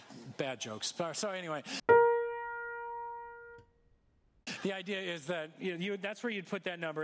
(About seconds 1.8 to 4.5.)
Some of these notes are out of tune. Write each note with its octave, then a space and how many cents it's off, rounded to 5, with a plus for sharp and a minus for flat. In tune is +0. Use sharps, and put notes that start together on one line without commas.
A#4 +15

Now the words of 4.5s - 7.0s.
the idea is that you, know, you, that's where you'd put that number.